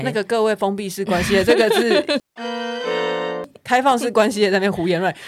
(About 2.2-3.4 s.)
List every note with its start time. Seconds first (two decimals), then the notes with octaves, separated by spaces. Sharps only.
2.38 A#3 B4 G6
2.83 F3 B3 D4 A4 C5 A#5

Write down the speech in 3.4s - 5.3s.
开放式关系的，在那边胡言乱语。